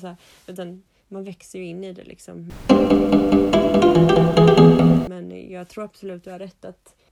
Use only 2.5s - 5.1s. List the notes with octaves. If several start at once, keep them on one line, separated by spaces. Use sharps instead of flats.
G2 C4
G2
G2
G2
G2 E4
G2
F4
E3
G4
E3
E3 G#4
G4
E2 G#4
E2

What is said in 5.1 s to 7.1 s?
Men jag tror absolut du har rätt att